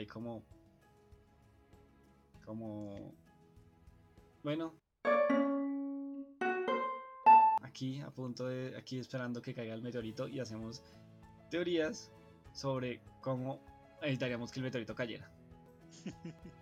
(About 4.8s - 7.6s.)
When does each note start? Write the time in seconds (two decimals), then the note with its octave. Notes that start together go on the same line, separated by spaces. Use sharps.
5.05 C#5 D5
5.30 C#4
6.41 F#4
6.68 C5
7.26 A5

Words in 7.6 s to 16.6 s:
aquí a punto de... Aquí esperando que caiga el meteorito y hacemos teorías sobre cómo evitaríamos que el meteorito cayera.